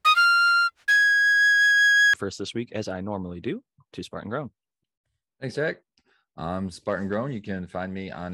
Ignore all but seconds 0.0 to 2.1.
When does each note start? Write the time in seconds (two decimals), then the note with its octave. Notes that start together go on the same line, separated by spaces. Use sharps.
0.05 D#6
0.16 F6
0.88 G#6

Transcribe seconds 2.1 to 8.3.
first this week, as I normally do, to Spartan Grown. Thanks, Jack. I'm Spartan Grown. You can find me on